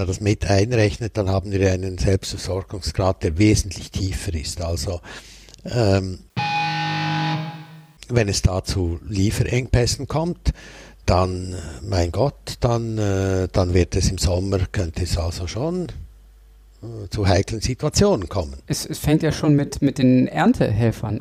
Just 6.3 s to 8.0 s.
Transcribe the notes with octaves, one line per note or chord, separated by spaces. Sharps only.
D#3 G#5